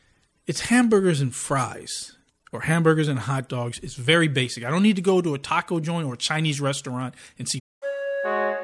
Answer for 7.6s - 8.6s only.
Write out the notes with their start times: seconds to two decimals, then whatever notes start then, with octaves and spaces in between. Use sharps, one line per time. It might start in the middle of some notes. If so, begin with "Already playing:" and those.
7.82 C#5
8.23 G#3 F#4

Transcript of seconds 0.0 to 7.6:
It's hamburgers and fries, or hamburgers and hot dogs. It's very basic. I don't need to go to a taco joint or a Chinese restaurant and see